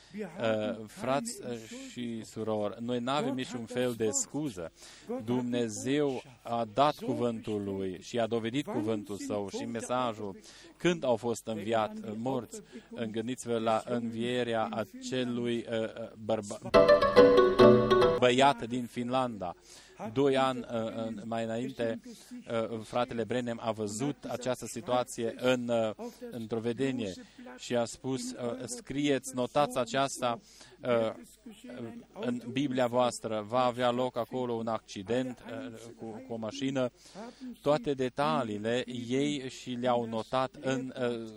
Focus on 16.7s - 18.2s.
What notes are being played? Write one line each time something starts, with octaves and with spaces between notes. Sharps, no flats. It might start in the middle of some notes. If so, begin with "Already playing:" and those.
E3 G#3 D4 E5
D5
C#5
E3 G#3 C#4 B4
F#4
B2 A3 D4 F#4
F#4
E3 E4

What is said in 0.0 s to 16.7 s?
Uh, frați uh, și surori, noi nu avem niciun fel de scuză. Dumnezeu a dat cuvântul Lui și a dovedit cuvântul Său și mesajul. Când au fost înviat uh, morți, îngândiți-vă la învierea acelui uh, uh, bărba-